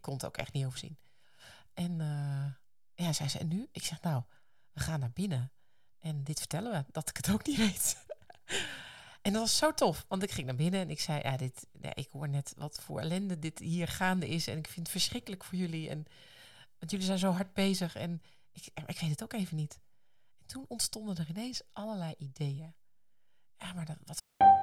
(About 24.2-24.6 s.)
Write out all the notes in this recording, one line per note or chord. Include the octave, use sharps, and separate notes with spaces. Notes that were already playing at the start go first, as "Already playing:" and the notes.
G5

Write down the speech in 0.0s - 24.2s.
kon het ook echt niet overzien. En uh, ja, zei ze, en nu? Ik zeg, nou, we gaan naar binnen. En dit vertellen we, dat ik het ook niet weet. en dat was zo tof, want ik ging naar binnen en ik zei, ja, dit, ik hoor net wat voor ellende dit hier gaande is. En ik vind het verschrikkelijk voor jullie. En want jullie zijn zo hard bezig en ik, ik weet het ook even niet. toen ontstonden er ineens allerlei ideeën. Ja, maar dat, wat